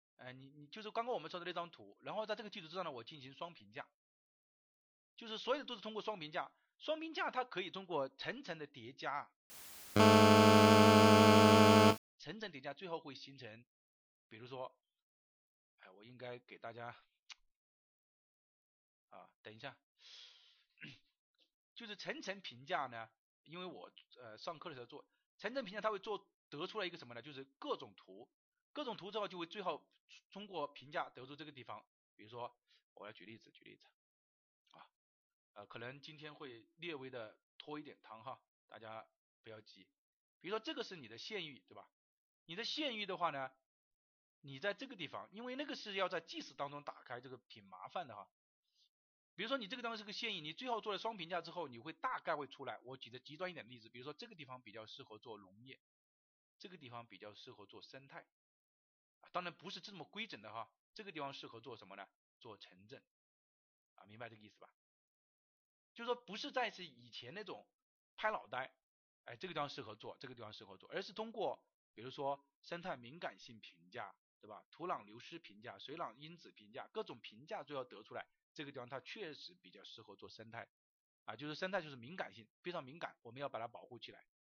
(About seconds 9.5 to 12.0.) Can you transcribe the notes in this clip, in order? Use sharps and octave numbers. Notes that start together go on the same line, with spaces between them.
G#2 A3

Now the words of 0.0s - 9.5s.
哎，你你就是刚刚我们说的那张图，然后在这个基础之上呢，我进行双评价，就是所有的都是通过双评价，双评价它可以通过层层的叠加，